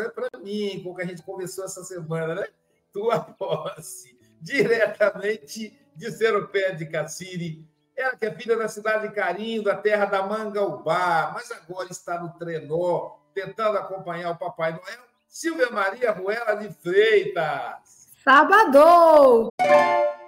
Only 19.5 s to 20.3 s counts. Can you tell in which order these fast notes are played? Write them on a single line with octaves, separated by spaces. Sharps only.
F#5 D5 F4 A5 F5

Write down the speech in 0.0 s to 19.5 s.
é para mim, com que a gente conversou essa semana, né? Tua posse, diretamente de Seropé de Cassiri. Ela que é filha da cidade de Carinho, da terra da Mangaubá, mas agora está no trenó, tentando acompanhar o Papai Noel. Silvia Maria Ruela de Freitas. Sábado,